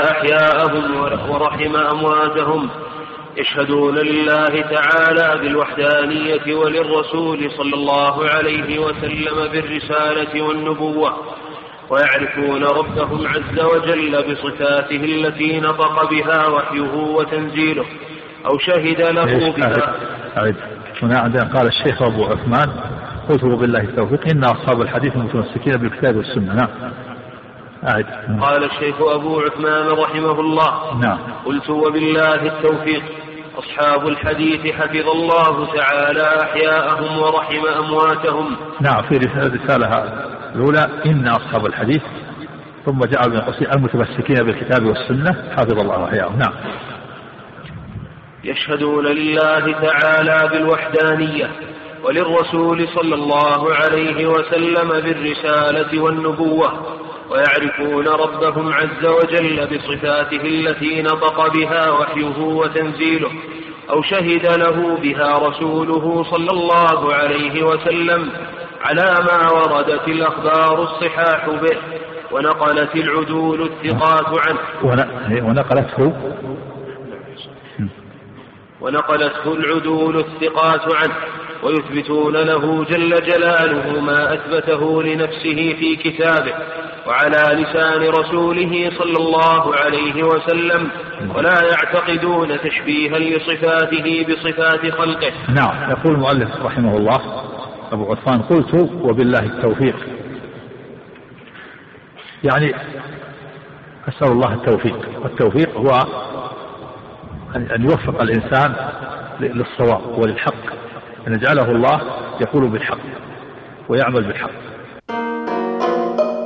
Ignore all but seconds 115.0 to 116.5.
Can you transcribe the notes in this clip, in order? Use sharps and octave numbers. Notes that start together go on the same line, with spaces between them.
A#3 D#4 F5
F#3 A#3 E4
F3 B3 F4
D#5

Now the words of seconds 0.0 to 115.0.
أحياءهم ورحم أمواتهم. يشهدون لله تعالى بالوحدانية وللرسول صلى الله عليه وسلم بالرسالة والنبوة ويعرفون ربهم عز وجل بصفاته التي نطق بها وحيه وتنزيله أو شهد له بها. أعد هنا عندنا قال الشيخ أبو عثمان قلت بالله التوفيق إن أصحاب الحديث المتمسكين بالكتاب والسنة. نعم. أعد. قال الشيخ أبو عثمان رحمه الله نعم. قلت وبالله التوفيق. أصحاب الحديث حفظ الله تعالى أحياءهم ورحم أمواتهم. نعم في رسالة الأولى إن أصحاب الحديث ثم جعل من قصير المتمسكين بالكتاب والسنة حفظ الله أحياءهم. نعم. يشهدون لله تعالى بالوحدانية. وللرسول صلى الله عليه وسلم بالرسالة والنبوة ويعرفون ربهم عز وجل بصفاته التي نطق بها وحيه وتنزيله أو شهد له بها رسوله صلى الله عليه وسلم على ما وردت الأخبار الصحاح به ونقلت العدول الثقات عنه. ونقلته. ونقلته العدول الثقات عنه. ويثبتون له جل جلاله ما أثبته لنفسه في كتابه وعلى لسان رسوله صلى الله عليه وسلم ولا يعتقدون تشبيها لصفاته بصفات خلقه. نعم يقول المؤلف رحمه الله أبو عثمان قلت وبالله التوفيق. يعني أسأل الله التوفيق. والتوفيق هو أن يوفق الإنسان للصواب وللحق. أن يجعله الله يقول بالحق ويعمل بالحق.